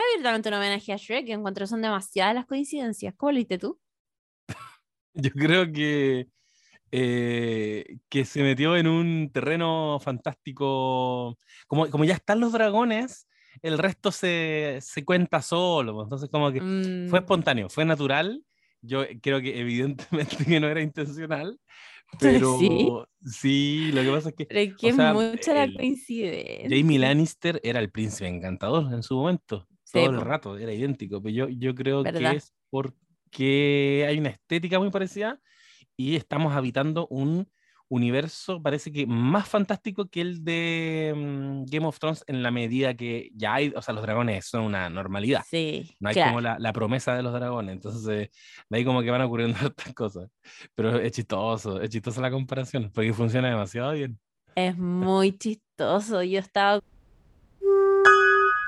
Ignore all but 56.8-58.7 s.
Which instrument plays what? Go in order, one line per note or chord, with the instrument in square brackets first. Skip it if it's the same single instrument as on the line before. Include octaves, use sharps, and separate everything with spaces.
[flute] G4
[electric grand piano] D#6 F#6 G#6